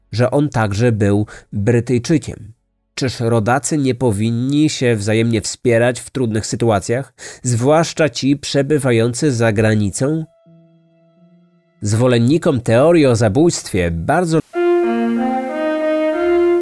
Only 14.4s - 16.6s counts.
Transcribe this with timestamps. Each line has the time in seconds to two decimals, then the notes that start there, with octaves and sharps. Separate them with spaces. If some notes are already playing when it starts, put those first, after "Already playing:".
14.55 F4
14.87 A#3
15.20 C4
15.52 D#4
15.84 D#4
16.16 F4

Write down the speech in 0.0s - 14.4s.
że on także był Brytyjczykiem? Czyż rodacy nie powinni się wzajemnie wspierać w trudnych sytuacjach, zwłaszcza ci przebywający za granicą? Zwolennikom teorii o zabójstwie bardzo